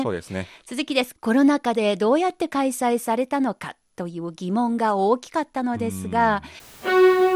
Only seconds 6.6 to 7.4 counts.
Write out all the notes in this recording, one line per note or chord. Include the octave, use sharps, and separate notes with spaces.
F#4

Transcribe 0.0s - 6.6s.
そうですね。続きです。コロナ禍でどうやって開催されたのか。という疑問が大きかったのですが、